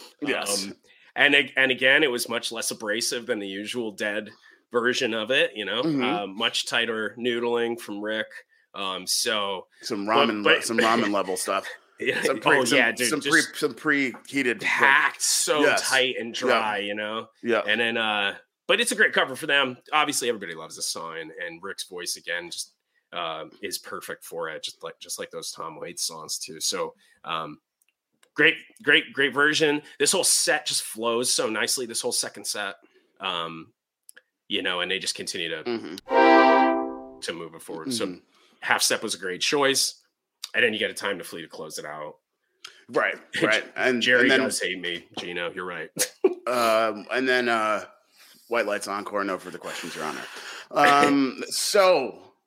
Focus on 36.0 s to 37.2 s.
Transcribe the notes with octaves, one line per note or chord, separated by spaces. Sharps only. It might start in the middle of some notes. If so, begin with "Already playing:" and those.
C4 E4 G4 A#4